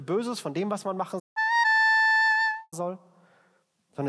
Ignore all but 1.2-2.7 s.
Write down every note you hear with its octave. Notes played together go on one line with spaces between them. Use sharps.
A5
A#5
A5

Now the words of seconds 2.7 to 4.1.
soll, sondern